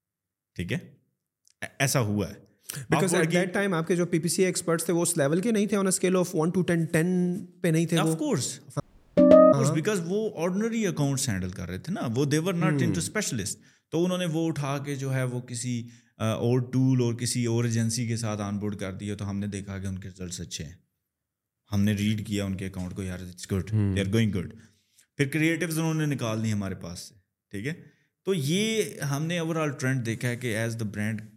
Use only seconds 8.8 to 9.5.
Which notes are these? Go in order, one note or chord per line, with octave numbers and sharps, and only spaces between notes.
F#3 C4 D#4 D5
D#5